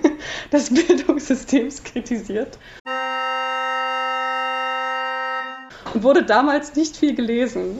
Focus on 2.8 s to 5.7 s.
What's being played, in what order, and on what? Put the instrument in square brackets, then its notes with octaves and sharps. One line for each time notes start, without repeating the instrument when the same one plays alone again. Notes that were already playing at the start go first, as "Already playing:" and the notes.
[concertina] C4 A#5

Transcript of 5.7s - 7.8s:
und wurde damals nicht viel gelesen.